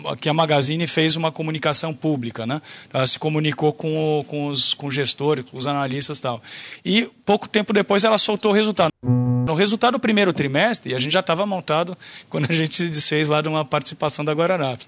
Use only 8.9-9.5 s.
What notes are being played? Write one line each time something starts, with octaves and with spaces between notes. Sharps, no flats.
B2